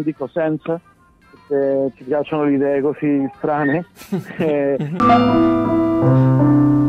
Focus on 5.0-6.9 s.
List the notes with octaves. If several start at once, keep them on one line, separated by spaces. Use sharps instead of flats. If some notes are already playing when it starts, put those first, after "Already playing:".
Already playing: A2 B3 D6 E6
F5
E4
E4
C3
D4